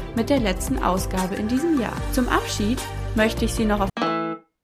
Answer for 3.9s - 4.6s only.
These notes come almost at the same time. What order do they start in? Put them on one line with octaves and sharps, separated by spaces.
A#3 E3 A3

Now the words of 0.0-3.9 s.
mit der letzten Ausgabe in diesem Jahr. Zum Abschied möchte ich Sie noch auf